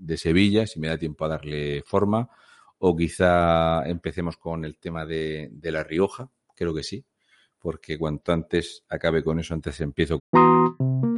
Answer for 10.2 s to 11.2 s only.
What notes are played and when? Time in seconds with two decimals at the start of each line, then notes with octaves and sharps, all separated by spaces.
10.33 E3 B3 F#4 A#5 C6 D#6
10.80 C3
11.03 A#3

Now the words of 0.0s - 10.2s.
Sevilla, si me da tiempo a darle forma, o quizá empecemos con el tema de, de La Rioja, creo que sí porque cuanto antes acabe con eso, antes empiezo